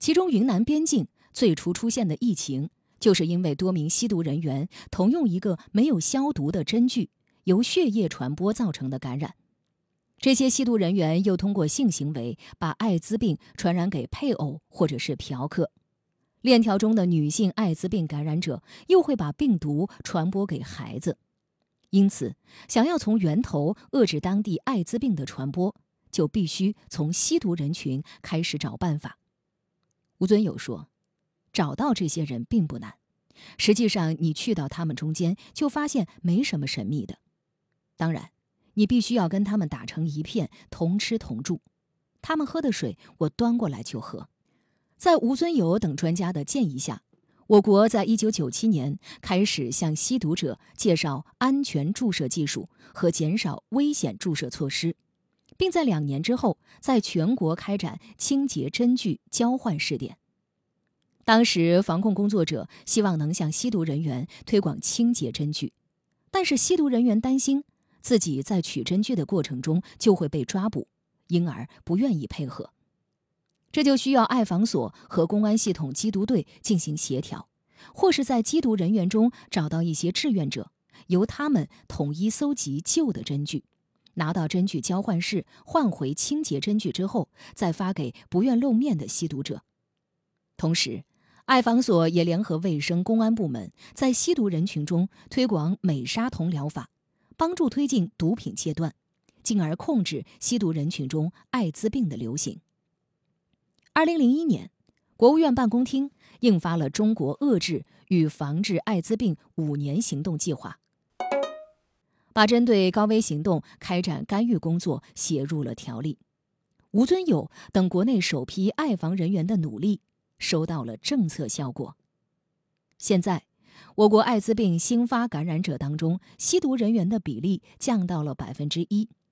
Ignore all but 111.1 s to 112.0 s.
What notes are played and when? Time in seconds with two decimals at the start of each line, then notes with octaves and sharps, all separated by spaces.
111.20 F#5
111.32 C#4
111.43 D#5